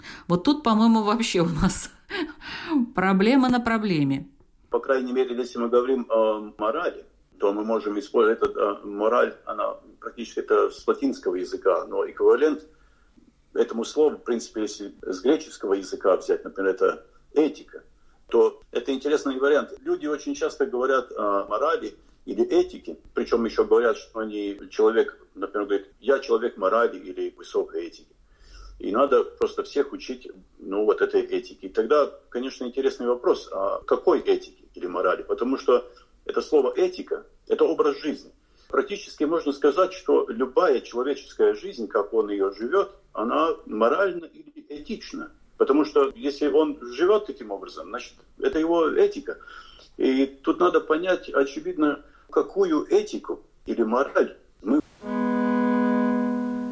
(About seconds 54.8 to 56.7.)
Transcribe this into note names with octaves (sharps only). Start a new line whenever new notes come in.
G#3 B3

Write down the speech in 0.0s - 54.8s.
Вот тут, по-моему, вообще у нас проблема на проблеме. По крайней мере, если мы говорим о морали, то мы можем использовать эту э, мораль, она практически это с латинского языка, но эквивалент этому слову, в принципе, если с греческого языка взять, например, это этика, то это интересный вариант. Люди очень часто говорят о морали или этике, причем еще говорят, что они человек, например, говорит, я человек морали или высокой этики. И надо просто всех учить, ну, вот этой этике. И тогда, конечно, интересный вопрос, а какой этики или морали? Потому что это слово этика, это образ жизни. Практически можно сказать, что любая человеческая жизнь, как он ее живет, она моральна или этична. Потому что если он живет таким образом, значит, это его этика. И тут надо понять, очевидно, какую этику или мораль мы